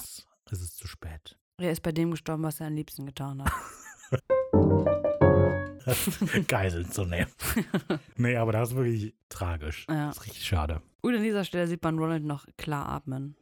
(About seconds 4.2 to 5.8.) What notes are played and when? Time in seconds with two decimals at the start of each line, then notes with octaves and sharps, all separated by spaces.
4.30 C5
4.53 G1 F#2 D#3 G3 A4
4.70 A#4
4.86 D5
5.04 D5
5.21 G1 F#2 C#3 F3 C#5